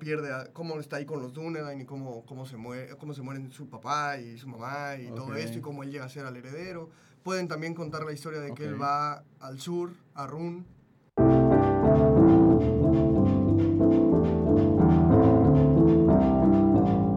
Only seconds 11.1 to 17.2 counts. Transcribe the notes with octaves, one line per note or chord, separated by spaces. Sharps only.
C2 C3 A3 E4 G4
G2 G3 D4 G4
D2 C3 A3
A1 A2 E3 G3 C4
E1 D2 D3 A3
D2 C3 A3 C4 E4
G1 G2 G3 C4
G1 G2 E3
G2 E3 A3 C4
E2 E3 A3 D4 G4
G1 G2 E3 A3
E2 D3 G3
A1 A2 E3 C4
D2 D3 C4
E2 E3 A3
C2 C3 G3 D4
G2 G3 E4
A1 G2 G3